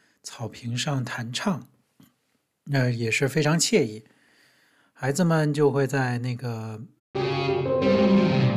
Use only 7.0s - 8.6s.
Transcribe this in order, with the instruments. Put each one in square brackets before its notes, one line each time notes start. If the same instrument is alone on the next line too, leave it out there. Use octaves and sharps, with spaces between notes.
[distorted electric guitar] C#3 [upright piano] G4
[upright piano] G4
G4
C4
[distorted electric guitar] G3 [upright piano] C4
[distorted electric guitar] G#3
[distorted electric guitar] G3 [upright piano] G4
[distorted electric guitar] F3 [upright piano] G4
[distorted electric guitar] D#3
[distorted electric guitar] C3 [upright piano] G3
[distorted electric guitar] A#2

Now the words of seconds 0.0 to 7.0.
草坪上弹唱，那、也是非常惬意。孩子们就会在那个